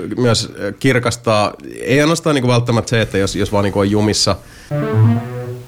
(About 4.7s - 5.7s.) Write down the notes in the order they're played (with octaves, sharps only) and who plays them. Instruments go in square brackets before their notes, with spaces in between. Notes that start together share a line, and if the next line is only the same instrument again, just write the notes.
[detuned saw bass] D3
A3
A2
A#3
B2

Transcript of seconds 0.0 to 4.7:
myös kirkastaa, ei ainoastaan niinku välttämättä se, että jos, jos vaan niinku on jumissa,